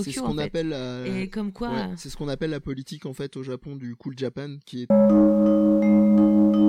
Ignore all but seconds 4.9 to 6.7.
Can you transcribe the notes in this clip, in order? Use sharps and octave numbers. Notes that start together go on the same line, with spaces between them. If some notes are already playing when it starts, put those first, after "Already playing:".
Already playing: G#3 C#5
D#4
D#4
G#3
D#4
D#4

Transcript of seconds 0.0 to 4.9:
C'est ce qu'on appelle et comme quoi. c'est ce qu'on appelle la politique en fait au Japon du cool Japan, qui est